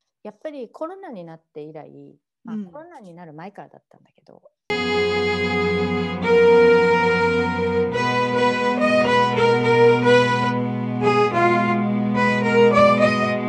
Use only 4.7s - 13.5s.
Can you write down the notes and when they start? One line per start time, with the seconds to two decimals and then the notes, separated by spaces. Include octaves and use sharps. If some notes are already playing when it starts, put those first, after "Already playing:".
Already playing: F#2 F3 B3 G#4
6.24 A#4
7.93 B2 G#3 B3 B4
8.36 B4
8.78 D#5
9.06 B4
9.34 A#4
9.63 A#4
10.05 B4
11.03 G#4
11.32 B2 G#3 B3 F4
12.16 B4
12.44 A#4
12.72 D5
13.01 D#5